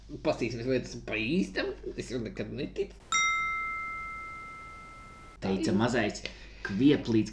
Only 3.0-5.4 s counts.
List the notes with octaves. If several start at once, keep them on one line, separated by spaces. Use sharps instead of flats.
E6 C7